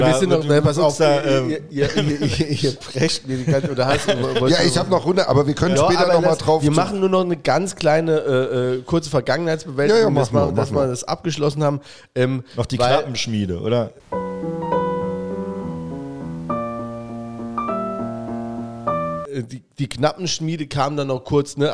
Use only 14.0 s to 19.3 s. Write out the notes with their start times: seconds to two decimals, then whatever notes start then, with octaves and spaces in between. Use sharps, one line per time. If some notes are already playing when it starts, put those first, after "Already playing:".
14.12 F#2 B4 B5
14.42 E3
14.62 A#5
14.72 F#2 B4 B5
15.01 F#2
15.31 G3
15.61 E2
15.91 C#3
16.21 E2
16.49 A#2 D5 D6
16.79 A#2
17.09 A#2
17.39 A#2
17.58 D6
17.68 G3 E5 E6
17.99 A#2
18.28 A#2
18.58 A#2
18.87 E2 D5 D6